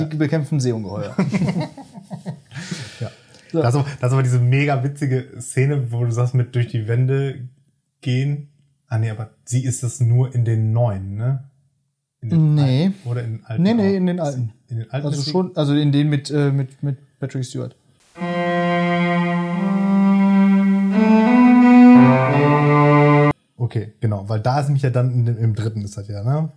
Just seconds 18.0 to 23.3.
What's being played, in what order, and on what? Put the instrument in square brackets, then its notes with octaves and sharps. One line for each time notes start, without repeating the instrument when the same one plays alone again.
[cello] F3
G3
A3
B3
B3
C3
D3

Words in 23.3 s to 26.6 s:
Okay, genau, weil da ist nämlich ja dann dem, im dritten ist das ja, ne?